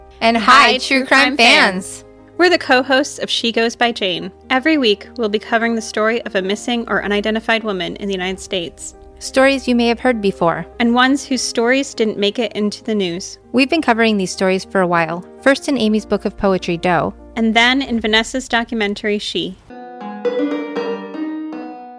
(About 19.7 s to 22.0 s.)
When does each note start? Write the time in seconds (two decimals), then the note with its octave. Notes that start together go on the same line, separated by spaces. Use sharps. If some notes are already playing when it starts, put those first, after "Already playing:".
Already playing: F3 B3
20.01 G#3
20.25 B4
20.39 D4
20.51 A#4
20.76 G3 A#4
21.14 D#4
21.52 B3